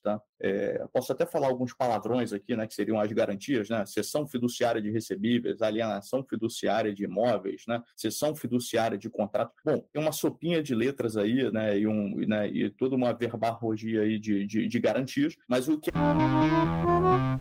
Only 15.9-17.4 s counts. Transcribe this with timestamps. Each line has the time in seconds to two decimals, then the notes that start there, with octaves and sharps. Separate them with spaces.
15.95 E2 D4
16.12 D#4
16.19 C3
16.30 D#4
16.41 D#3
16.47 E4
16.64 E2
16.82 F4
16.88 E2
16.99 F#4
17.11 C3